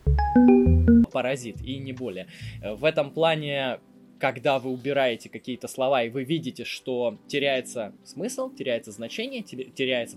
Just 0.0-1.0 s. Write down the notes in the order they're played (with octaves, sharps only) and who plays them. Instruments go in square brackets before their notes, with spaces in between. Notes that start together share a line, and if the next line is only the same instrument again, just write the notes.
[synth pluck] C#2
G#5
B3
G4
E2
A#3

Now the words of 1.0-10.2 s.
паразит и не более. Э, в этом плане когда вы убираете какие-то слова и вы видите, что теряется смысл, теряется значение, теряется